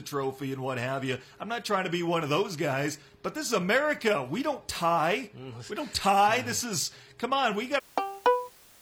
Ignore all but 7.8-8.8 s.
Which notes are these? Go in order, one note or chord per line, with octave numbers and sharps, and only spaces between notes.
G4
B4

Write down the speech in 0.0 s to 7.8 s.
trophy and what have you. I'm not trying to be one of those guys, but this is America. We don't tie. We don't tie. This is, come on, we got